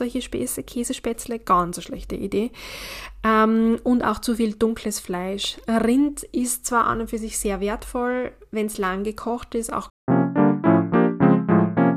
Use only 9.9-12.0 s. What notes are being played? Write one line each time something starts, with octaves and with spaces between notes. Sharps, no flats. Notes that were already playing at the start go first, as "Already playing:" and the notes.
C3 F3 A#3 C#4
D3 G3 A#3 D4
A2 F3 A3 C#4 E4
F3 A#3 D4 G4
C#3 F3 G#3 C4
A2 F3 G#3
C3 F3 A#3 C#4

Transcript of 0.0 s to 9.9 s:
solche Späße, Käsespätzle, ganz eine schlechte Idee. Ähm, und auch zu viel dunkles Fleisch. Rind ist zwar an und für sich sehr wertvoll, wenn es lang gekocht ist, auch